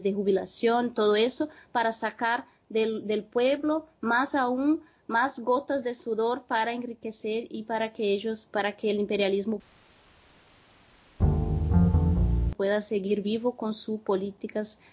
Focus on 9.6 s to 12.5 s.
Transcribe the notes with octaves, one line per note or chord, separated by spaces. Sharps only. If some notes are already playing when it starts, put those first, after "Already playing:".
G1 D#2 D3
F#2 F3
E2 D3
A#1